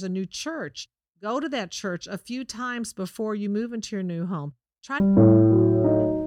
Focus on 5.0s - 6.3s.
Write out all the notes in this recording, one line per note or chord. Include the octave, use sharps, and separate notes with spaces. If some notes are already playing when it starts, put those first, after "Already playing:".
Already playing: G3
A2
F#3
D#4